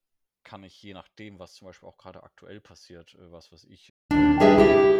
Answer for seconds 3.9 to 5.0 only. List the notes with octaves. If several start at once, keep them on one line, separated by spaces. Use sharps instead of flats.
D#2 D4
G3 D4 G4 G#4 B4 E5
E4 G4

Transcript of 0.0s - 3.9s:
kann ich je nachdem, was zum Beispiel auch gerade aktuell passiert, äh, was weiß ich,